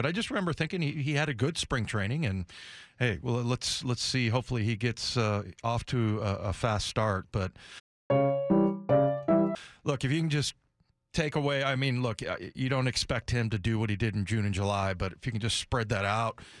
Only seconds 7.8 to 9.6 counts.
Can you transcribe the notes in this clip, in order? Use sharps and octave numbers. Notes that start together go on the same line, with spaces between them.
C#3 C#5
E3 G3
C#3 D5
E3 G3 E5